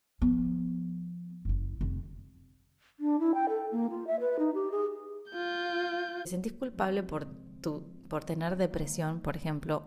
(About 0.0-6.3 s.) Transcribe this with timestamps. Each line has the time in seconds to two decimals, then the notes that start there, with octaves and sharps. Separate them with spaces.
0.22 F3 B3
1.45 F#1 E4
1.81 F1
3.00 D4
3.20 E4
3.34 G5
3.49 A4
3.72 A#3
3.90 F4
4.07 E5
4.20 B4
4.39 D#4
4.54 G4
4.71 G#4
5.32 F4 G6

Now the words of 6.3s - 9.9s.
sentís culpable por, tu, por tener depresión, por ejemplo,